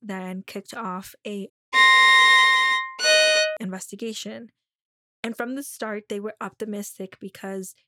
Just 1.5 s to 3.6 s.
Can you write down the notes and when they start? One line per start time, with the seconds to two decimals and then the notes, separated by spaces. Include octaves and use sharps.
1.74 C6 A#6
3.01 D#5 F#6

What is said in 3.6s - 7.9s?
investigation and from the start they were optimistic because